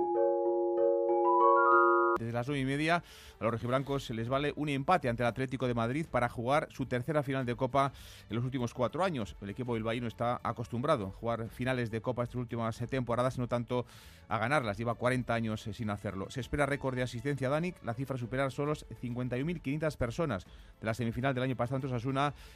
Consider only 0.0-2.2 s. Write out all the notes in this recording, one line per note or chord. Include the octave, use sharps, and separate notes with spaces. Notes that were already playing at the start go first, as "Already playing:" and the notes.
Already playing: F4 G#5
A#4 C#5
F4
A#4 C#5
F4 G#5
B5
A#4 C#5 C#6
F6
D#6
F4 F6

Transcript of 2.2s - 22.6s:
Desde las nueve y media a los rojiblancos se les vale un empate ante el Atlético de Madrid para jugar su tercera final de Copa en los últimos cuatro años. El equipo bilbaíno está acostumbrado a jugar finales de Copa estas últimas temporadas, no tanto a ganarlas. Lleva 40 años eh, sin hacerlo. Se espera récord de asistencia a Danic, la cifra superar solo 51.500 personas de la semifinal del año pasado entre Osasuna